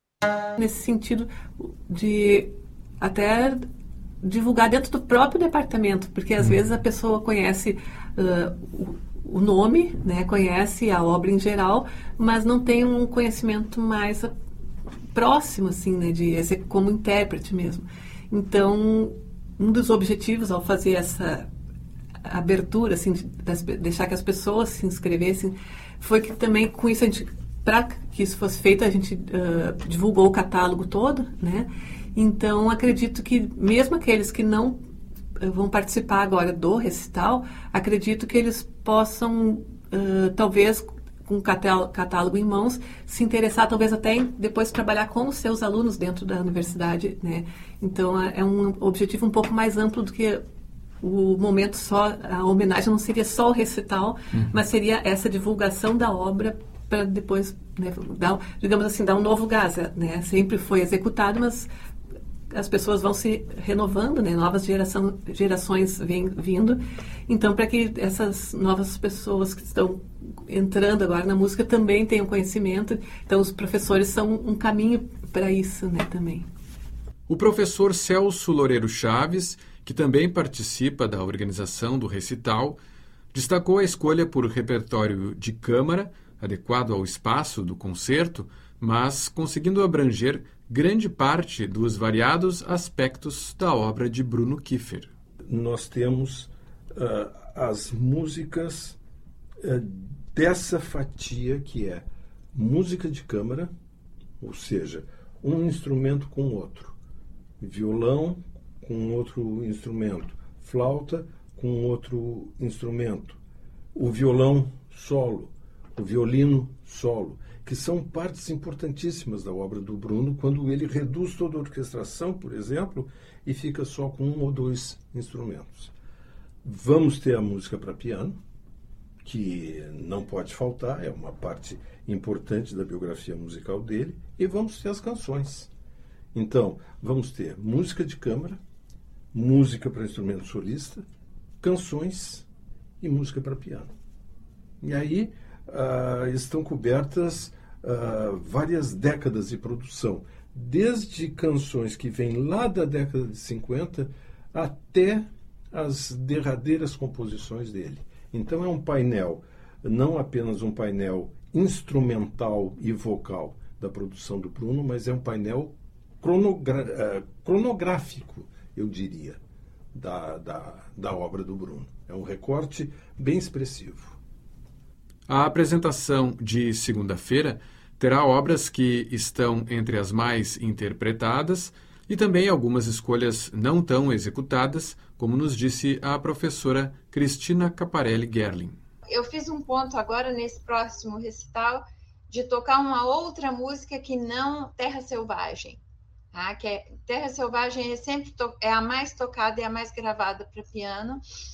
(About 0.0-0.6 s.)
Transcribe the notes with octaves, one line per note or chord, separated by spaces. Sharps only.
G#3